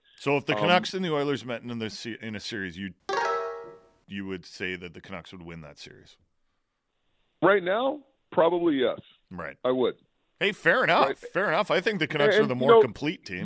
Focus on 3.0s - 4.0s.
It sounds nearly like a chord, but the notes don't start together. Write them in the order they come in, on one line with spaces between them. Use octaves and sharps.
G4 C#5 A#4 G#5 E5